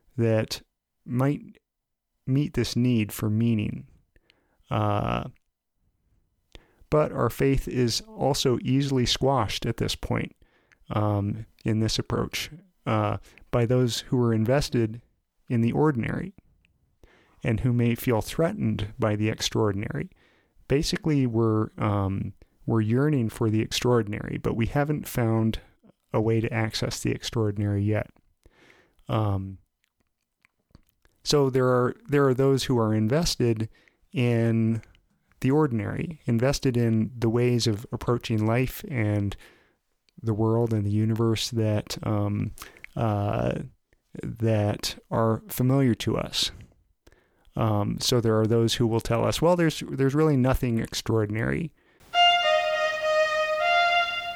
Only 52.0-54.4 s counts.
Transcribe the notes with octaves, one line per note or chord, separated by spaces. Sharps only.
F5
D#5
D#5
D#5
F5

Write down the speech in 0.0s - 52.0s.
that might meet this need for meaning. Uh, but our faith is also easily squashed at this point um, in this approach uh, by those who are invested in the ordinary and who may feel threatened by the extraordinary basically we're um, we're yearning for the extraordinary, but we haven't found a way to access the extraordinary yet. Um, so there are there are those who are invested in the ordinary, invested in the ways of approaching life and the world and the universe that um, uh, that are familiar to us. Um, so there are those who will tell us, well, there's there's really nothing extraordinary.